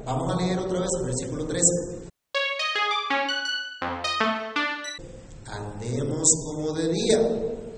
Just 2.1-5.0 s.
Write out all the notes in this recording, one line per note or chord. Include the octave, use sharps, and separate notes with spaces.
C#5
D#5
G#4
D6
C#4
F#6
F#6
F2
D#5
A3
D4
B6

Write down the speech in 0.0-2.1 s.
Vamos a leer otra vez el versículo 13.